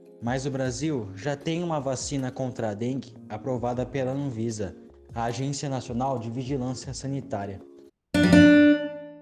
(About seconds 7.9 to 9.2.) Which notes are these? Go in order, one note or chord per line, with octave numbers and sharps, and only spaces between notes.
D4
G3
D4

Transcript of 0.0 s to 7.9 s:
mas o Brasil já tem uma vacina contra a dengue aprovada pela Anvisa, a Agência Nacional de Vigilância Sanitária.